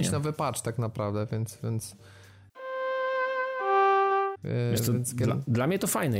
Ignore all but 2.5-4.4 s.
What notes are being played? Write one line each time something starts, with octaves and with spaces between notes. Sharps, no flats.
C5
G4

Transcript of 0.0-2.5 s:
Jakiś nowy patch tak naprawdę, więc więc, więc